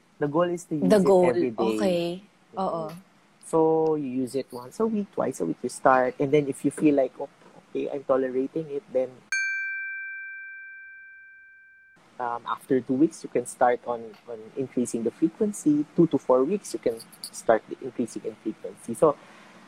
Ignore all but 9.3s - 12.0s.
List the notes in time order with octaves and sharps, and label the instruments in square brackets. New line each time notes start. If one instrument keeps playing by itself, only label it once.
[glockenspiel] G6 D7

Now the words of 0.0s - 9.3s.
The goal is to use The it goal, every day. okay. Oo. So, you use it once a week, twice a week, you start. And then if you feel like, oh, okay, I'm tolerating it, then